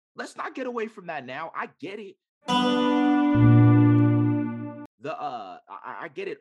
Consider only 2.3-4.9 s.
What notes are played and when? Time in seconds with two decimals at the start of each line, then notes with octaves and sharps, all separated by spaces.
2.48 B3 D4
3.35 A#2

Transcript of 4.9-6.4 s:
The uh I, I get it.